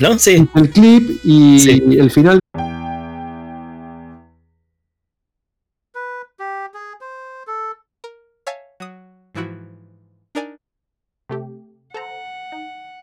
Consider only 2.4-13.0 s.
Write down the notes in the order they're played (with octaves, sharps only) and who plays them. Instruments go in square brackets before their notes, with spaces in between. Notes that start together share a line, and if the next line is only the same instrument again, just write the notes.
[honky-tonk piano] E2 G5
[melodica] B4
G4
G#4
C5
A4
[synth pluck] A#4
C#5 E5 F5 G#5 A5
F#3 D#6
G#2 E3 F3 E4 F#4
D4 D#4 A#4 D5 G#5
C3 A3 G4
[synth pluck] A4 C5 A#5 [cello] F#5
[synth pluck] D#4